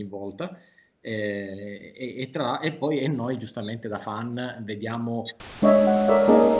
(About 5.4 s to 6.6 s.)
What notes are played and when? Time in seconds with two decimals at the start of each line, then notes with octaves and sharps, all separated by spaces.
5.62 G#3 D4 C#5 D#5 E5
5.87 F#5
6.08 A4 A#4 C#5 D5 E5
6.28 A#3 C#4 D#4 G#4 D#5 A5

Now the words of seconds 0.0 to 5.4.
volta e, e, tra, e, poi e noi giustamente da fan vediamo